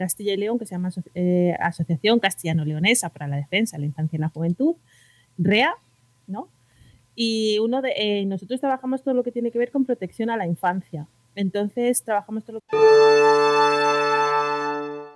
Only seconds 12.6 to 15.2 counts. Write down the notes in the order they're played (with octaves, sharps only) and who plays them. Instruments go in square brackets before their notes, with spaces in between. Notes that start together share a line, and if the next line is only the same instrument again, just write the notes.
[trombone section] D3 [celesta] A4 [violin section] A5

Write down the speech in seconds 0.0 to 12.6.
Castilla y León, que se llama eh, Asociación Castellano-Leonesa para la Defensa de la Infancia y la Juventud, REA, ¿no? Y uno de eh, nosotros trabajamos todo lo que tiene que ver con protección a la infancia. Entonces trabajamos todo lo